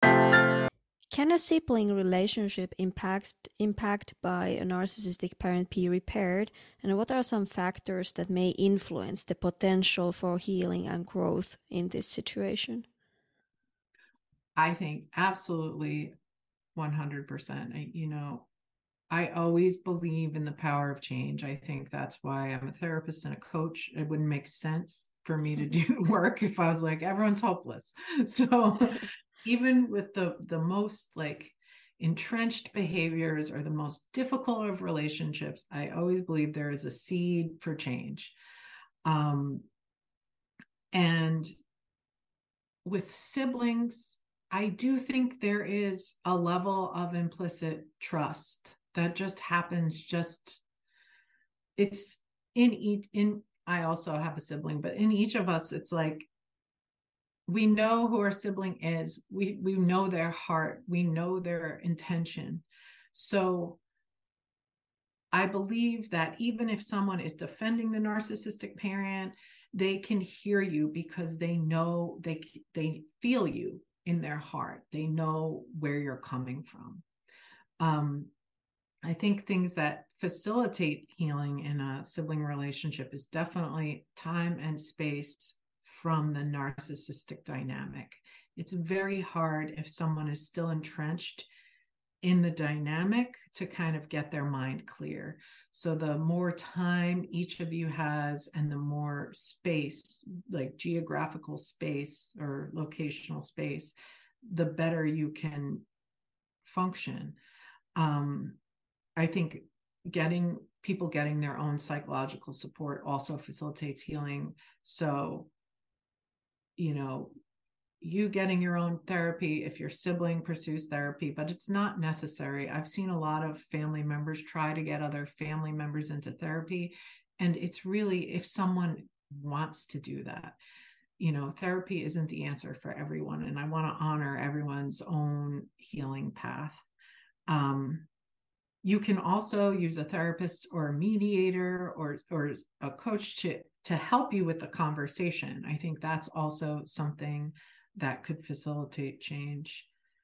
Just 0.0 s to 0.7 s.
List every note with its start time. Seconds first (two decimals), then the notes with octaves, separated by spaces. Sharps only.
0.03 C3 F3 A3 C4 G6 B6
0.32 F6 A6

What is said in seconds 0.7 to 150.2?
can a sibling relationship impact impact by a narcissistic parent be repaired? And what are some factors that may influence the potential for healing and growth in this situation i think absolutely 100% you know I always believe in the power of change. I think that's why I'm a therapist and a coach. It wouldn't make sense for me to do work if I was like everyone's hopeless. So even with the the most like entrenched behaviors or the most difficult of relationships, I always believe there is a seed for change. Um and with siblings, I do think there is a level of implicit trust that just happens just it's in each in i also have a sibling but in each of us it's like we know who our sibling is. We we know their heart. We know their intention. So i believe that even if someone is defending the narcissistic parent they can hear you because they know they they feel you in their heart they know where you're coming from um I think things that facilitate healing in a sibling relationship is definitely time and space from the narcissistic dynamic. It's very hard if someone is still entrenched in the dynamic to kind of get their mind clear. So the more time each of you has and the more space, like geographical space or locational space, the better you can function. Um, I think getting people getting their own psychological support also facilitates healing. So, you know, you getting your own therapy if your sibling pursues therapy, but it's not necessary. I've seen a lot of family members try to get other family members into therapy. And it's really if someone wants to do that. You know, therapy isn't the answer for everyone. And I want to honor everyone's own healing path. Um, you can also use a therapist or a mediator or or a coach to to help you with the conversation i think that's also something that could facilitate change